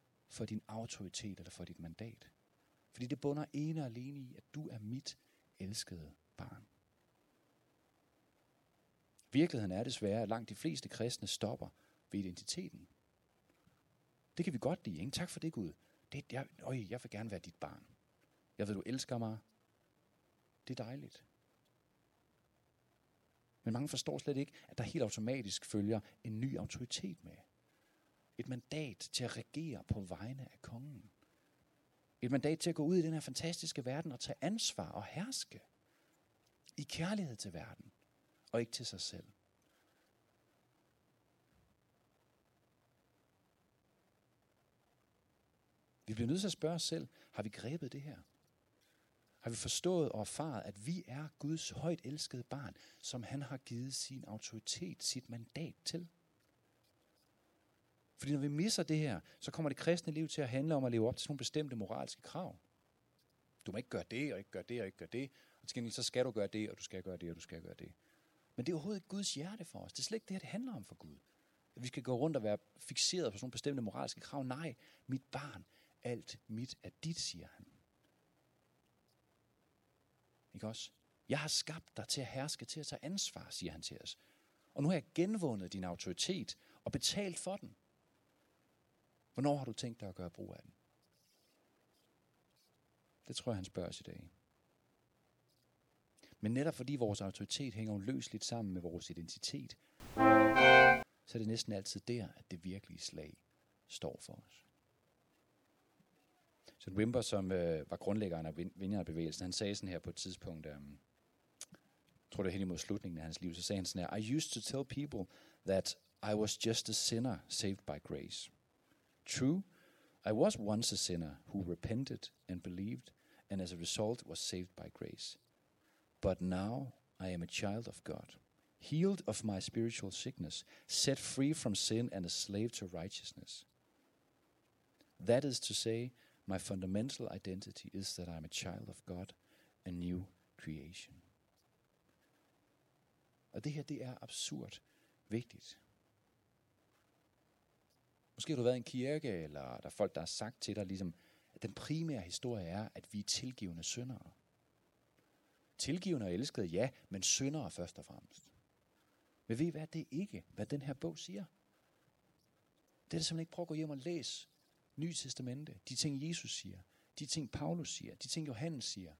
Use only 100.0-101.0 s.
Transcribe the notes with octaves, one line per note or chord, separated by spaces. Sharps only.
A2 C4
C3 A#3 C5 F#5 G5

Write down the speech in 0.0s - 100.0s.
for din autoritet, eller for dit mandat. Fordi det bunder ene og alene i, at du er mit elskede barn. Virkeligheden er desværre, at langt de fleste kristne stopper ved identiteten. Det kan vi godt lide, ikke? Tak for det, Gud. Det, jeg, øj, jeg vil gerne være dit barn. Jeg ved, du elsker mig. Det er dejligt. Men mange forstår slet ikke, at der helt automatisk følger en ny autoritet med. Et mandat til at regere på vegne af kongen. Et mandat til at gå ud i den her fantastiske verden og tage ansvar og herske. I kærlighed til verden, og ikke til sig selv. Vi bliver nødt til at spørge os selv, har vi grebet det her? Har vi forstået og erfaret, at vi er Guds højt elskede barn, som han har givet sin autoritet, sit mandat til? Fordi når vi misser det her, så kommer det kristne liv til at handle om at leve op til nogle bestemte moralske krav. Du må ikke gøre det, og ikke gøre det, og ikke gøre det. Og til gengæld så skal du gøre det, og du skal gøre det, og du skal gøre det. Men det er overhovedet ikke Guds hjerte for os. Det er slet ikke det her, det handler om for Gud. At vi skal gå rundt og være fixeret på sådan nogle bestemte moralske krav. Nej, mit barn, alt mit er dit, siger han. Ikke også? Jeg har skabt dig til at herske, til at tage ansvar, siger han til os. Og nu har jeg genvundet din autoritet og betalt for den. Hvornår har du tænkt dig at gøre brug af den? Det tror jeg, han spørger os i dag. Men netop fordi vores autoritet hænger uløseligt sammen med vores identitet,